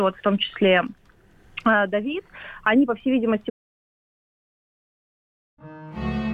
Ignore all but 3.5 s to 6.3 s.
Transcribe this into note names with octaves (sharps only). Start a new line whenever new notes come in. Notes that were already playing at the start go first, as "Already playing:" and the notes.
D#3
C#2 F3 A3 F#4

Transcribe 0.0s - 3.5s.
вот в том числе Э, Давид, они, по всей видимости,